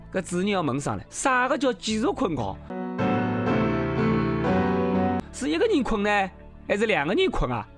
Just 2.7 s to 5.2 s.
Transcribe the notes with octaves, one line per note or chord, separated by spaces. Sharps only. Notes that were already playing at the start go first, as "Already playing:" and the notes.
Already playing: F#3 B3
A1 G2 F#3 B3 A4 C5
D2 C3 E3 A3 A4 C5
D2 C3 E3 A3
F#2 F#3 B3 G4 B4
F#2 F#3 B3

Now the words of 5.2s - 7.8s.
是一个人困呢，还是两个人困啊？